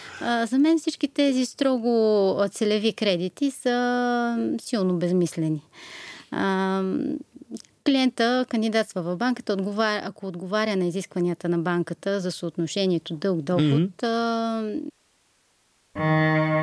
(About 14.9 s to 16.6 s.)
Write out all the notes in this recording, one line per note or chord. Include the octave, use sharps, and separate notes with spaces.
D#3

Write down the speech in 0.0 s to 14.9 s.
А, за мен всички тези строго целеви кредити са силно безмислени. А, клиента кандидатства в банката, отговаря, ако отговаря на изискванията на банката за съотношението дълг-доход mm-hmm.